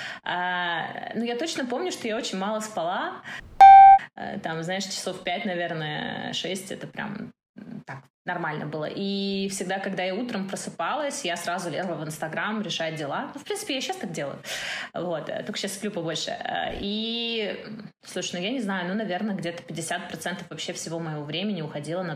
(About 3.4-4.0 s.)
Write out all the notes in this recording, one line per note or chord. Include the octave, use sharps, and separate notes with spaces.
G5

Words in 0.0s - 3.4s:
А, ну, я точно помню, что я очень мало спала.